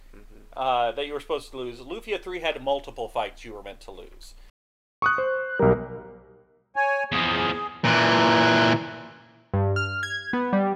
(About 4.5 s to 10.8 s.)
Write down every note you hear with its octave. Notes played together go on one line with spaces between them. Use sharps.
C#6 D#6 F#6
C5
F#6
B1 G3 A#4
C#5 G#5
E2 F3 G#4
A#2 E3
G2
F6
G#6
B3
G3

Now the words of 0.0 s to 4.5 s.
hmm uh, that you were supposed to lose. Lufia 3 had multiple fights you were meant to lose.